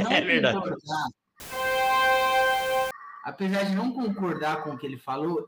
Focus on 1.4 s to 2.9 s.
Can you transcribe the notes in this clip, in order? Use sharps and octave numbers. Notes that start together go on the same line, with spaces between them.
C5 G5